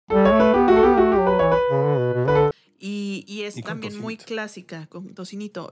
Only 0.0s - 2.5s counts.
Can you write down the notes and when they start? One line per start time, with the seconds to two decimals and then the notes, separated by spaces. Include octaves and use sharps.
0.10 G3 A4
0.25 C#5
0.32 A3
0.40 B4
0.54 B3 G4
0.68 A3 F#4
0.76 A4
0.83 B3 G4
0.97 A3 F#4
1.12 G4
1.19 F#3
1.27 B4
1.39 E3 C#5
1.52 B4
1.70 C#3
1.84 D3
1.98 B2
2.13 B2
2.27 D3 B4
2.35 A4